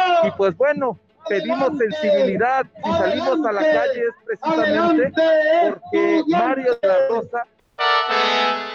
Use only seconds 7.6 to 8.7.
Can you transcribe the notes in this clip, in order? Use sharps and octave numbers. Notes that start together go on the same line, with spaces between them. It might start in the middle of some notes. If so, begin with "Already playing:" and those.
A4 A#4 D5 E5 F#5
G#3 A3 B3 G#4 A4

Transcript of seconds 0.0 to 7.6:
y pues bueno, pedimos sensibilidad y salimos a la calle es precisamente porque Mario de la Rosa